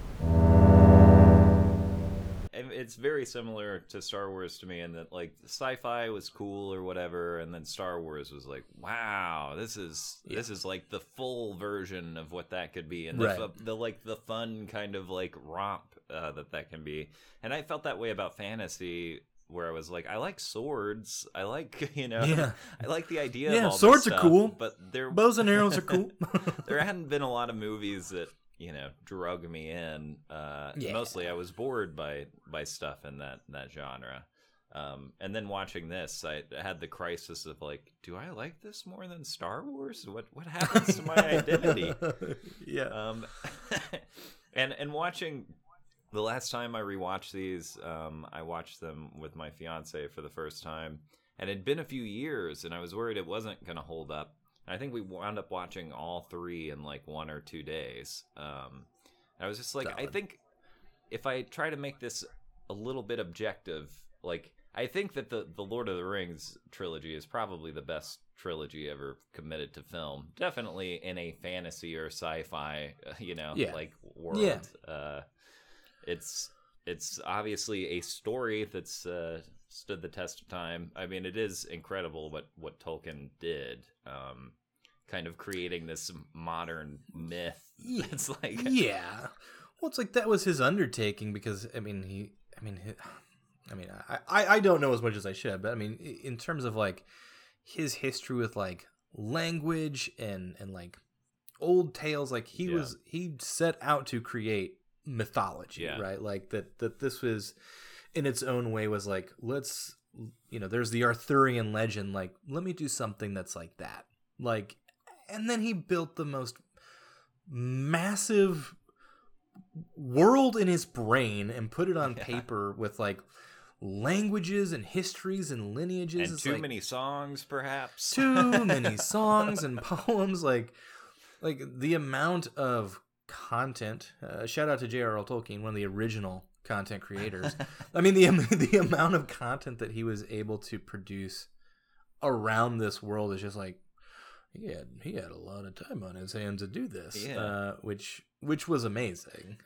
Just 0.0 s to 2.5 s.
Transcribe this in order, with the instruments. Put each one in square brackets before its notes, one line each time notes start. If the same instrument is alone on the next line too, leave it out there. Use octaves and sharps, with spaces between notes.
[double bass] E2 G2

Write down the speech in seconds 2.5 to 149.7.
It's very similar to Star Wars to me in that like sci-fi was cool or whatever, and then Star Wars was like, wow, this is this is like the full version of what that could be, and the, Right. fu- the like the fun kind of like romp uh, that that can be. And I felt that way about fantasy. Where I was like, I like swords. I like, you know, Yeah. I like the idea. Yeah, of all this swords are cool. but there Bows and arrows are cool. there hadn't been a lot of movies that you know drug me in. Uh, Yeah. Mostly, I was bored by by stuff in that that genre. Um, and then watching this, I had the crisis of like, do I like this more than Star Wars? What what happens to my identity? yeah. Um, and and watching the last time I rewatched these, um, I watched them with my fiance for the first time, and it had been a few years, and I was worried it wasn't going to hold up. And I think we wound up watching all three in like one or two days. Um, I was just like, I think if I try to make this a little bit objective, like I think that the the Lord of the Rings trilogy is probably the best trilogy ever committed to film. Definitely in a fantasy or sci-fi, you know, Yeah. like world. Yeah. Uh, it's it's obviously a story that's uh, stood the test of time. I mean, it is incredible what what Tolkien did. Um, kind of creating this modern myth. It's like yeah. Well, it's like that was his undertaking because I mean he, I mean, he, I mean, I, I, I don't know as much as I should, but I mean, in terms of like his history with like language and and like old tales, like he Yeah. was he set out to create mythology, Yeah. right? Like that that this was in its own way was like let's you know there's the Arthurian legend, like let me do something that's like that, like, and then he built the most massive world in his brain and put it on paper with like languages and histories and lineages. and It's too like many songs, perhaps. too many songs and poems. Like, like the amount of content. Uh, shout out to J.R.R. Tolkien, one of the original content creators. I mean, the the amount of content that he was able to produce around this world is just like he had he had a lot of time on his hands to do this, Yeah. uh, which which was amazing.